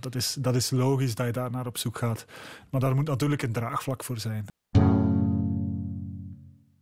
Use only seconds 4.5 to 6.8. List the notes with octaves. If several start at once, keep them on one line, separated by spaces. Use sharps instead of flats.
F#2 A2 C#3